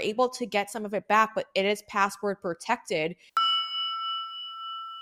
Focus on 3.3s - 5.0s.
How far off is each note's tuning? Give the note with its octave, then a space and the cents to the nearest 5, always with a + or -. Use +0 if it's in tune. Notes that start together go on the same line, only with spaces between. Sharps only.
E6 +20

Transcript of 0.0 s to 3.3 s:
able to get some of it back, but it is password protected.